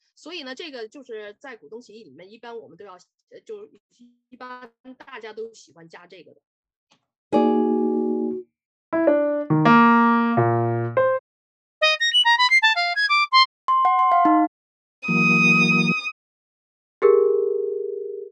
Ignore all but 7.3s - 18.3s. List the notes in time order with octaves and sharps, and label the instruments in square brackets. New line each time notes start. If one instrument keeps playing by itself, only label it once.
[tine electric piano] A#3 D#4 [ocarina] F#4 [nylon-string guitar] G#4 D5
[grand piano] E4
D4
D#3
A#3
A#2
C5
[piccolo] D#5
A#6
F#7
A#5
B5
C7
A5
F5
G#6
D6
C6
[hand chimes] C6
F#5
C6
F5
D#4
[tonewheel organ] E3 F#3 A#3 [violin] D#6
[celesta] G4 G#4 A#4